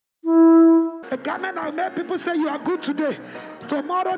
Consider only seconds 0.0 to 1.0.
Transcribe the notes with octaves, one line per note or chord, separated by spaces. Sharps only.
E4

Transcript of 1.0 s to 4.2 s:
A garment will make people say you are good today. Tomorrow